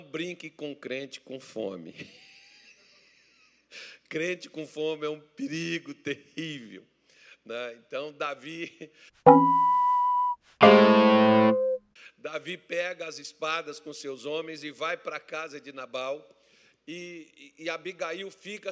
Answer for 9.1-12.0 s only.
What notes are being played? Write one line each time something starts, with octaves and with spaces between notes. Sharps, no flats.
E3 C4 C#4 B5
A2 G#3 G4 C5 F5